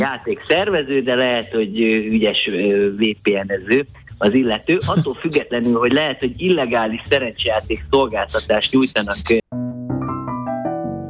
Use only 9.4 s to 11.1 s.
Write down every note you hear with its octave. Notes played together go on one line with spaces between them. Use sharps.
B2
B2
C2
D6
C2 C6 E6
B2 B5 D6
B2 E5 G5
E3 D5 F#5
F#1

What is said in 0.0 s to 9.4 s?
Játék szervező, de lehet, hogy ügyes VPN-ező az illető, attól függetlenül, hogy lehet, hogy illegális szerencsejáték szolgáltatást nyújtanak